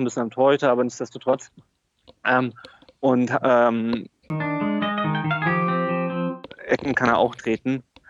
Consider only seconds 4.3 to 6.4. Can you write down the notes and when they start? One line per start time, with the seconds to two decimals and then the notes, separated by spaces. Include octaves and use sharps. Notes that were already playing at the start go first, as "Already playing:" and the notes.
Already playing: D#3
4.40 D4
4.61 G#3
4.82 G#3 D#5
4.98 D#5
5.04 D#3
5.15 G5
5.24 D#3
5.31 F5
5.42 G#4
5.46 F3 G4
5.68 C4
5.89 F3
6.10 C4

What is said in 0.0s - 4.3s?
bisschen am Torhüter, aber nichtsdestotrotz. Ähm, und ähm,